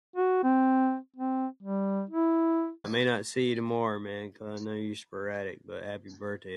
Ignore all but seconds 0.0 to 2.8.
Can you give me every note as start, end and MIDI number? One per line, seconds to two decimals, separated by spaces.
0.16 0.40 66
0.44 0.97 60
1.16 1.47 60
1.63 2.02 55
2.09 2.70 64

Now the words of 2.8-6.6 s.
I may not see you tomorrow, man, because I know you're sporadic, but happy birthday